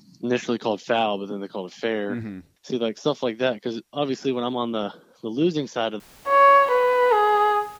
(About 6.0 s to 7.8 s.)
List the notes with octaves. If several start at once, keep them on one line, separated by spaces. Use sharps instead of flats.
C#5
B4
G#4